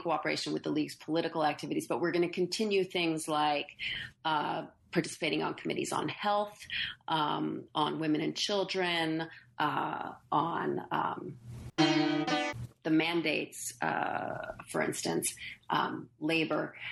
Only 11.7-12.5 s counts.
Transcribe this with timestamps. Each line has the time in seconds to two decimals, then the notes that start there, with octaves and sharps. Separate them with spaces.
11.78 D3 D#4 E4
12.27 B3 D4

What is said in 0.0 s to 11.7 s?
cooperation with the League's political activities, but we're going to continue things like uh, participating on committees on health, um, on women and children, uh, on um,